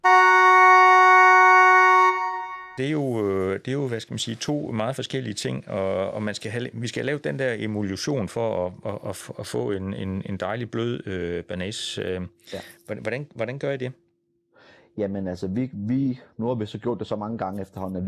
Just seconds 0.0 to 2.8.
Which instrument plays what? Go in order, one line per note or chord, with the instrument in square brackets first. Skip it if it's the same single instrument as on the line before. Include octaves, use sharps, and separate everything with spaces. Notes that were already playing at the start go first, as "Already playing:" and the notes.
[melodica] F#4 F#5 A#5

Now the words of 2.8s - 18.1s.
Det er jo, øh, det er jo hvad skal man sige, to meget forskellige ting, og, og man skal have, vi skal have lavet den der emulsion for at, at, at, at få en, en, en dejlig blød øh, banas. Øh. Ja. Hvordan, hvordan gør I det? Jamen altså, vi, vi, nu har vi så gjort det så mange gange efterhånden, at